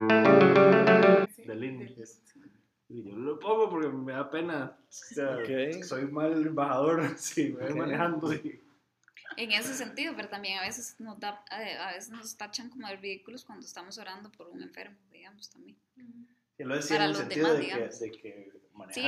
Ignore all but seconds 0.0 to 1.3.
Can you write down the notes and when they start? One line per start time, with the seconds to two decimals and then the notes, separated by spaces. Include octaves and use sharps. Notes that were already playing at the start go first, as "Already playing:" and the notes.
Already playing: A2
0.10 A3
0.25 C#3 G3
0.41 F#3
0.56 F#3 G3
0.72 A3
0.87 F#3 A3
1.03 G3